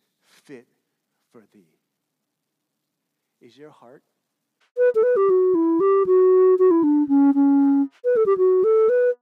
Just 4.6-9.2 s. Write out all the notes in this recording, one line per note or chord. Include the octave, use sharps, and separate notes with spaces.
B4
A4
B4
G4
F#4
E4
G4
F#4
F#4
E4
D4
C#4
C#4
B4
A4
G4
F#4
A4
B4